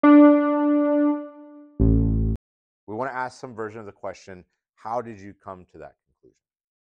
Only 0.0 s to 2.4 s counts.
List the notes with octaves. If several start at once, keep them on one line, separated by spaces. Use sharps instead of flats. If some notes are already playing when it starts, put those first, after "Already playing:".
D4
A1